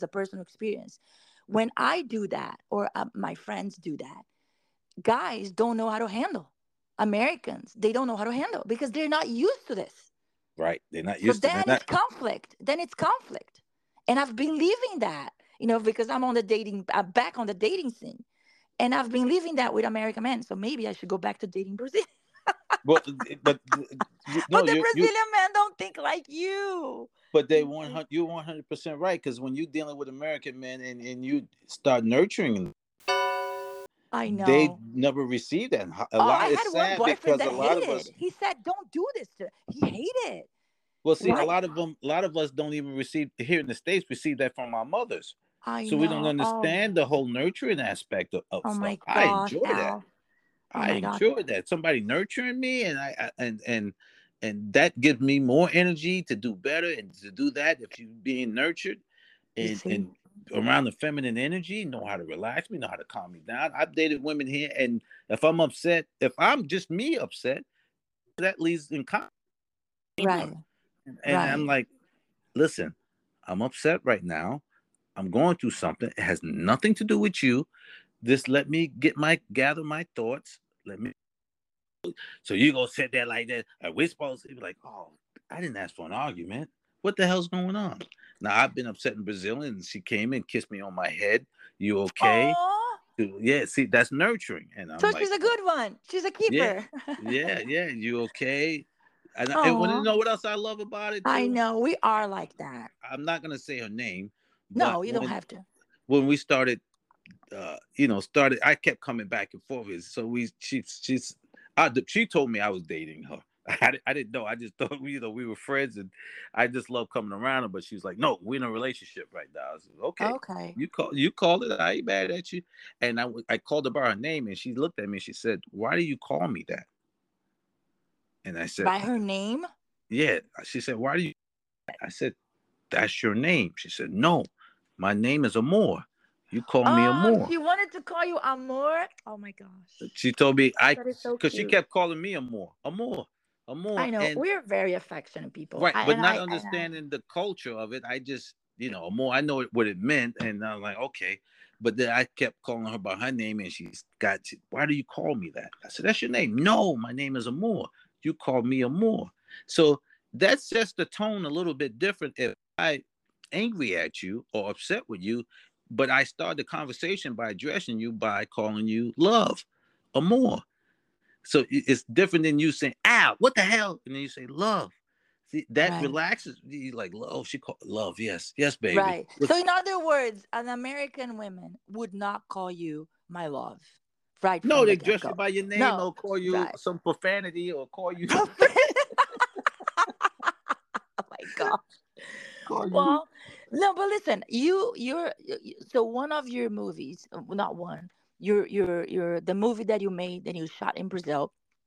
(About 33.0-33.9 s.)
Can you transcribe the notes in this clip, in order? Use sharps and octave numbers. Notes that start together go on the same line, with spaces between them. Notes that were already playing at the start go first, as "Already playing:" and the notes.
G4 C#5 F#5 B5 F#6 A6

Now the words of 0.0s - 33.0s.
a personal experience. When I do that, or uh, my friends do that, guys don't know how to handle. Americans, they don't know how to handle because they're not used to this. Right. They're not So used to then it's not, conflict. Then it's conflict, and I've been living that, you know, because I'm on the dating, I'm back on the dating scene, and I've been living that with American men. So maybe I should go back to dating Brazil. but but you- no, but the you, Brazilian you, men don't think like you. but they mm-hmm. one hundred you're one hundred percent right because when you're dealing with American men and, and you start nurturing them,